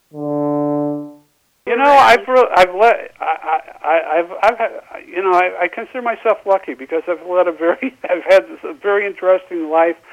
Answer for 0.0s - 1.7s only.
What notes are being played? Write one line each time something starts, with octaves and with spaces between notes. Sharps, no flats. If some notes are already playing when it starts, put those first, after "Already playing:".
D3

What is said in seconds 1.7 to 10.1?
You know, around. I've re- I've let I, I I've I've had, you know I, I consider myself lucky because I've led a very I've had a very interesting life.